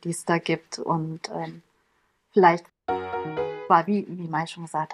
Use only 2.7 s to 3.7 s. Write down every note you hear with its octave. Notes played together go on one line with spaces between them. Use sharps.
F#2 F#4 A#4
F#4 A#4
D#3
G#4 B4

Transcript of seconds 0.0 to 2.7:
die es da gibt. Und ähm, vielleicht